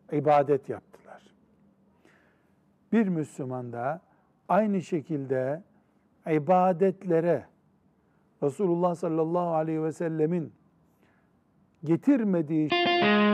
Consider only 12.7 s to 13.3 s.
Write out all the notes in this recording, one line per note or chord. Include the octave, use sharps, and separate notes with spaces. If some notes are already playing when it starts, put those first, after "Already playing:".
F4
F4
G#3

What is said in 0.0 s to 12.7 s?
ibadet yaptılar. Bir Müslüman da aynı şekilde ibadetlere Resulullah sallallahu aleyhi ve sellemin getirmediği